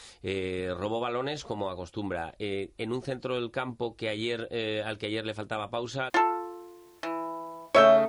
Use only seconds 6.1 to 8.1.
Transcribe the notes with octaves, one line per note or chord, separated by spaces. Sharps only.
F4 A4
E3
C#3 A3 D#4 C#5 E5 G5